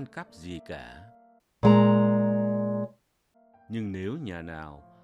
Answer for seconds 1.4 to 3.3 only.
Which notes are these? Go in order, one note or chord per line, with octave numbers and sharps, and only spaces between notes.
A#2 G#3 A#5